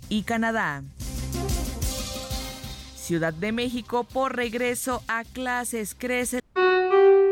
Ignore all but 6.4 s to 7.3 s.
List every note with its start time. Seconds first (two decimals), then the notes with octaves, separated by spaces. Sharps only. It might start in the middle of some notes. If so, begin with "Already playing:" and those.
6.56 F#4
6.91 G4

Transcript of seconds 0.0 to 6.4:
y Canadá. Ciudad de México por regreso a clases crece